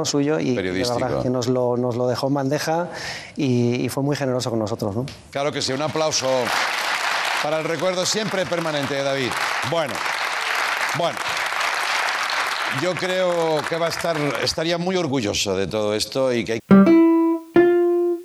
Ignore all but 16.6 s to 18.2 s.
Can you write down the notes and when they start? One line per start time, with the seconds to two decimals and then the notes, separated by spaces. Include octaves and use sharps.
16.71 G3
16.86 E4
17.56 F4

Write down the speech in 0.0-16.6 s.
suyo y de verdad que nos lo, nos lo dejó en bandeja y, y fue muy generoso con nosotros. ¿no? Claro que sí, un aplauso para el recuerdo siempre permanente de David. Bueno, bueno. Yo creo que va a estar, estaría muy orgulloso de todo esto y que hay